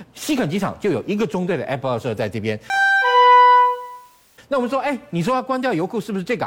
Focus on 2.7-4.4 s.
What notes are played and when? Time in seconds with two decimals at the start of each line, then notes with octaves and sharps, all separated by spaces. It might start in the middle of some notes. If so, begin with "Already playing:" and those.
Already playing: G5
3.03 B4 B5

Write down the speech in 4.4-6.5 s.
那我们说，哎，你说要关掉油库是不是这个？